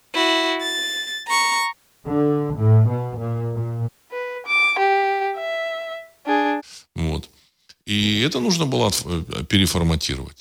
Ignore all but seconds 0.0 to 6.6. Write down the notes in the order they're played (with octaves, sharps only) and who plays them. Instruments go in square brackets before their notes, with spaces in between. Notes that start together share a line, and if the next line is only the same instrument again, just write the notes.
[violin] E4 F#4
A6
A#5 C#6
[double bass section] D3
A2
B2
A#2
A#2
[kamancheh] B4
D6
G4
E5
D4 G#4